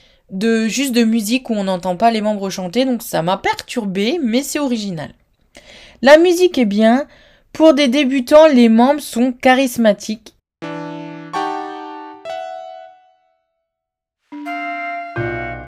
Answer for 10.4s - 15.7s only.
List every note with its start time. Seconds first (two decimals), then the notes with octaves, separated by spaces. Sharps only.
10.62 E3 D4
11.33 D#4 G4 F#5 G5 A5 C#6
12.25 E5 F#5
14.32 D4
14.46 C4 F5
15.16 B1 F4 F#4 D5 G6